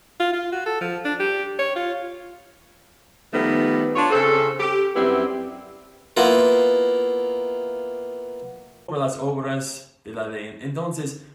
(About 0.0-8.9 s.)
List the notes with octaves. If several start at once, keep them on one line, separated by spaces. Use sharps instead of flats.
F4
F4
F#4
A4
F3
D4
G4
C#5
F4
D#3 F3 G3 A3 B3
D4 F4 C#5
C#3 C4 A4
G4
F#2 G3 B3 C4 E4
A#3 B3 E4 F4 A#4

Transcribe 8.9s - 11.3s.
por las obras de la ley. Entonces